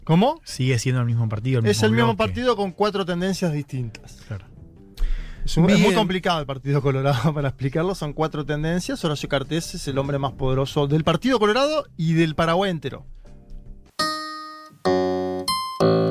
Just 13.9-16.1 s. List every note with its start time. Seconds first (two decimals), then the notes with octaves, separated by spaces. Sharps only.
14.00 D#4
14.86 F#2
15.48 C6
15.81 A1